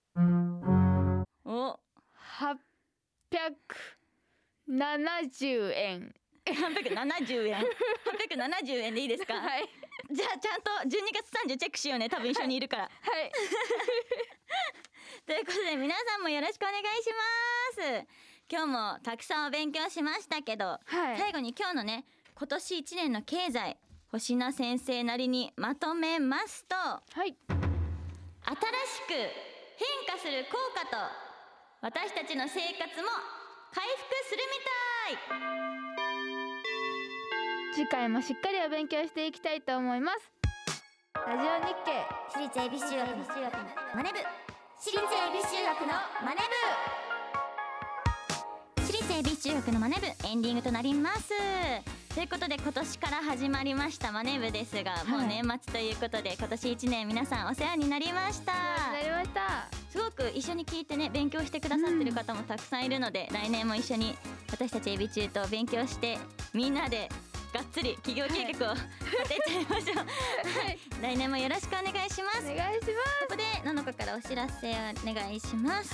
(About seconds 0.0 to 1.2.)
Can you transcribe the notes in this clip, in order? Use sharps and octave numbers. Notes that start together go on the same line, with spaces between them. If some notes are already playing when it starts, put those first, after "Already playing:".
F3
F#2 C#3 F#3